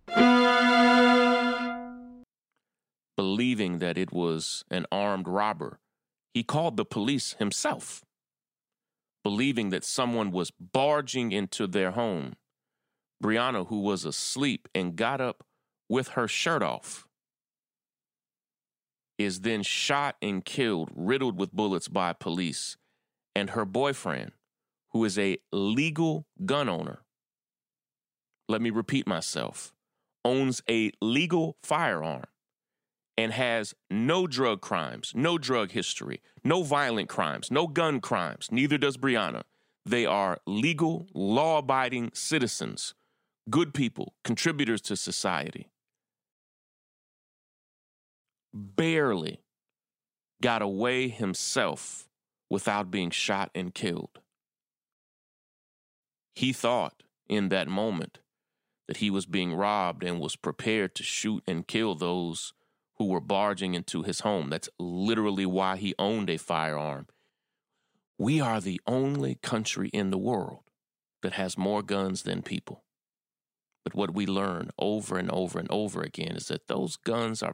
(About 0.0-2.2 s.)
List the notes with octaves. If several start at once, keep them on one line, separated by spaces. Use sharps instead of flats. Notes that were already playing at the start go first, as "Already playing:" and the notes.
B3 F5